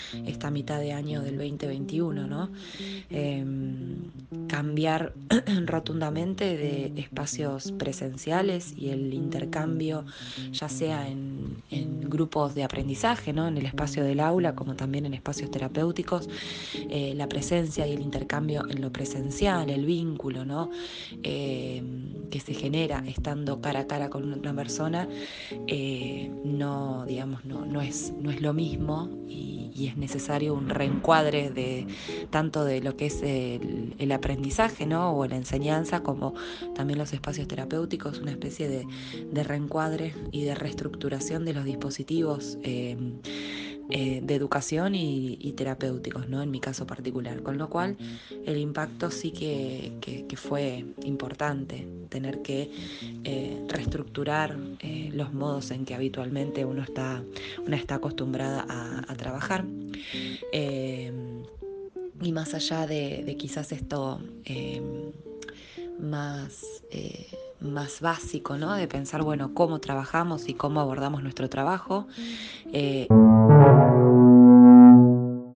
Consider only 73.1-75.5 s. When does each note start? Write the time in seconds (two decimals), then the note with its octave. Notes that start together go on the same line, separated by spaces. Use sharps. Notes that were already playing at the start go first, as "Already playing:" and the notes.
Already playing: A2
73.49 D3
73.60 C#3
73.70 B2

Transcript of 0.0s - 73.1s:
esta mitad de año del 2021, ¿no? Em, cambiar rotundamente de espacios presenciales y el intercambio, ya sea en, grupos de aprendizaje, ¿no? En el espacio del aula, como también en espacios terapéuticos, eh, la presencia y el intercambio en lo presencial, el vínculo, ¿no? Em, que se genera estando cara a cara con una persona, eh, no, digamos, no, no es no es lo mismo y, es necesario un reencuadre de tanto de lo que es el, aprendizaje ¿no? o la enseñanza como también los espacios terapéuticos, una especie de, reencuadre y de reestructuración de los dispositivos. Eh, eh, de educación y, terapéuticos, ¿no? en mi caso particular. Con lo cual el impacto sí que, fue importante, tener que eh, reestructurar eh, los modos en que habitualmente uno está, una está acostumbrada a, trabajar. y más allá de quizás esto más más básico, ¿no? De pensar, bueno, cómo trabajamos y cómo abordamos nuestro trabajo. Eh,